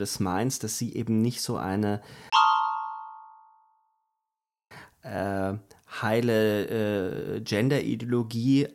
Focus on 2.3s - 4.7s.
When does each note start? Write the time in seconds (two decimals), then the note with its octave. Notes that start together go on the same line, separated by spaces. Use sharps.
2.32 A5 A#5 C6 C#6 D#6 F6